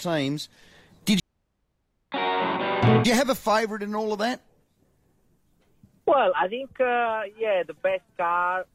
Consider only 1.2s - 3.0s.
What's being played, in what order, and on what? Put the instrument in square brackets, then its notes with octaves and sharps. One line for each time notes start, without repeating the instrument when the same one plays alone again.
[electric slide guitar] C#4 F#4 A#4
F#2 A2 F#3
B2 G3
[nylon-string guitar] B2 A3 [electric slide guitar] D#3 E3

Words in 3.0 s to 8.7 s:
you have a favourite in all of that? Well, I think, uh, yeah, the best car